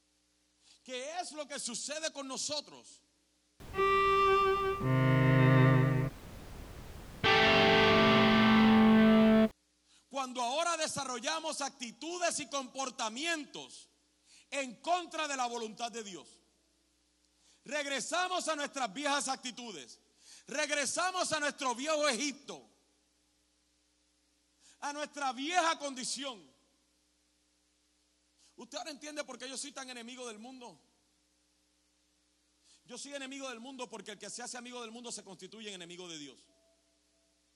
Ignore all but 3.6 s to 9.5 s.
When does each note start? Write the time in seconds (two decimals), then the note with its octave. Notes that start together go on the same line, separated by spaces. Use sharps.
3.77 G4
4.83 C3 D#3
7.24 A3 G4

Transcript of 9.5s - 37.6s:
Cuando ahora desarrollamos actitudes y comportamientos en contra de la voluntad de Dios. Regresamos a nuestras viejas actitudes. Regresamos a nuestro viejo Egipto. A nuestra vieja condición. ¿Usted ahora entiende por qué yo soy tan enemigo del mundo? Yo soy enemigo del mundo porque el que se hace amigo del mundo se constituye en enemigo de Dios.